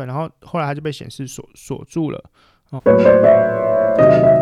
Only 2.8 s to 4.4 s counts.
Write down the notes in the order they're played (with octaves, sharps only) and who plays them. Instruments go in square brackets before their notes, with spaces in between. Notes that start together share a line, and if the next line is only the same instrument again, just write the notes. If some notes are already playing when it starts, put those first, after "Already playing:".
[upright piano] A2 F#3 A#3 B4 C#5
C5 D5
D5 E5
C3 D#3 F#3 D#5
E5
D#5
E5